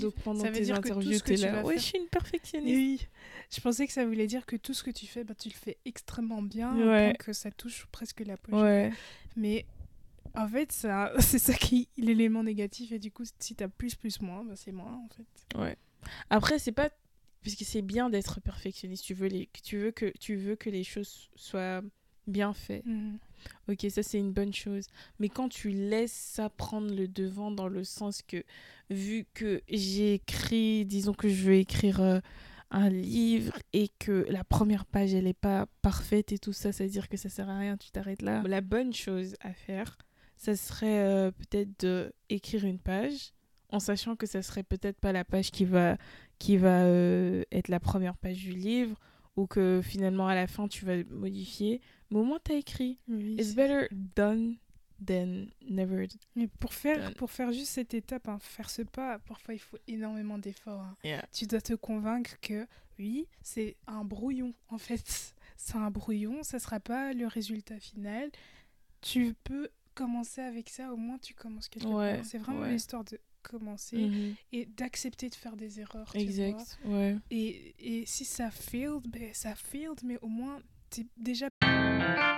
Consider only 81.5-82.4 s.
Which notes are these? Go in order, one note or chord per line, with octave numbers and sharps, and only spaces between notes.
C2 F2 G#3 A3 G4
E3 F3
D4 F4